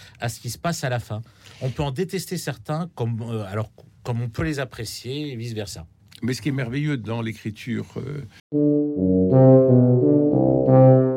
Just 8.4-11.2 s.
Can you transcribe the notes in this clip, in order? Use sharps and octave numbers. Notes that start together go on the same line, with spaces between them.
D3
F#2
C3
B2
D3
C2
C3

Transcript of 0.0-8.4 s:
à ce qui se passe à la fin. On peut en détester certains, comme euh, alors comme on peut les apprécier, et vice versa. Mais ce qui est merveilleux dans l'écriture euh,